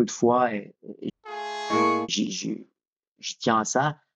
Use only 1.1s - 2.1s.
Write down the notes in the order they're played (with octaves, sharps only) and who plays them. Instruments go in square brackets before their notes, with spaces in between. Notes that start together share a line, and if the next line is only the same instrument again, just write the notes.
[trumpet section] A3 F4 G#4
[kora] A2 A#3 [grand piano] G#3 [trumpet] C#6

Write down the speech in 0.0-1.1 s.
de fois, et, et